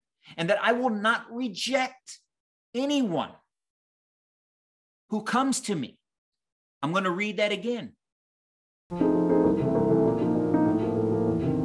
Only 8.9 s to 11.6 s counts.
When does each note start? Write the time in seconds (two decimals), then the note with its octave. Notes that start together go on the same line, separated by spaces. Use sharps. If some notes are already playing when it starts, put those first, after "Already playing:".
Already playing: F3
8.99 A3 C4 D#4 G#4
9.14 F3
9.29 A3 C4 D#4 G#4
9.44 C2
9.59 C3 E3 A3
9.75 C2
9.90 C3 E3 A3
10.06 A#2
10.21 F3 A#3 D#4
10.35 A#2
10.51 F3 A#3 D#4
10.66 A2
10.81 F3 A#3
10.96 A2
11.11 F3 A#3
11.27 E2
11.42 C3 D#3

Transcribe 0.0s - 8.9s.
and that I will not reject anyone who comes to me. I'm going to read that again.